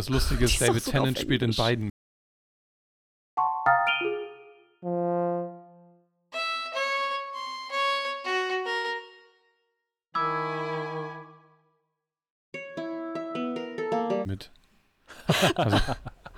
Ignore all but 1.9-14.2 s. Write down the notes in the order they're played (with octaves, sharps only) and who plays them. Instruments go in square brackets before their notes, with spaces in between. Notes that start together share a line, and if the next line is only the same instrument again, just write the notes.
[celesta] F#5 A5 C6 C#6
F5 G5 A#5 D#6 F6 A6
F6 D7 D#7 F7 G7
F4 G#4
[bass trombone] F3
[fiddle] E5
C#5
C6
C#5
F#4
A#4
[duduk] D#3 [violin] E4 G#5 [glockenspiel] B5 D6 G#6 [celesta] E6
[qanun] C#5
E4
E5
B3
A#4
A4
A#3
G3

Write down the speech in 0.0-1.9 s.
das Lustige ist, David Tennant spielt in beiden